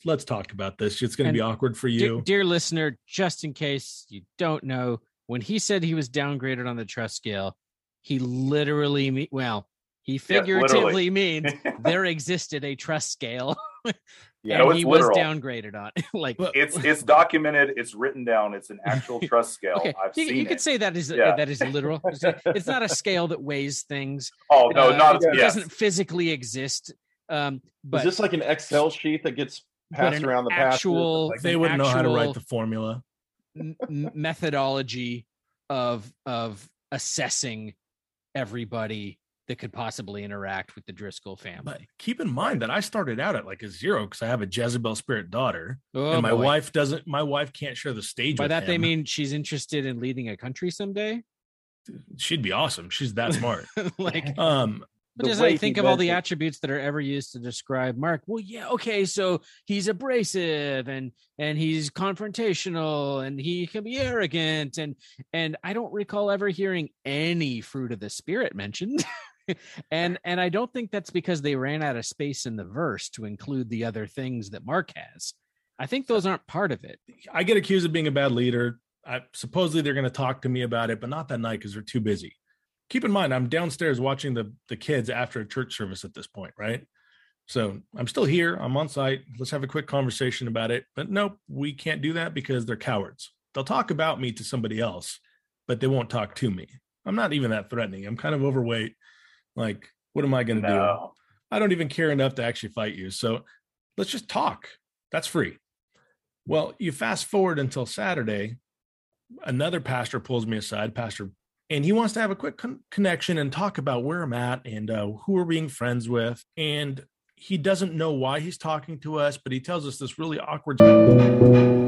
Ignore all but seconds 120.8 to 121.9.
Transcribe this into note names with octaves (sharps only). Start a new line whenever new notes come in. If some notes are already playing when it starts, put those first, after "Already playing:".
Already playing: A2 E3 D5
B2
B2